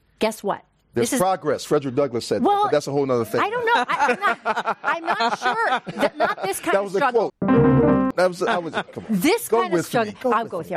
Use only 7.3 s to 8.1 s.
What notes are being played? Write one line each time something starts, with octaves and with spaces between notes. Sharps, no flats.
G3
C4
D2 A#3
C4
D2 A#3
D4
G3 C4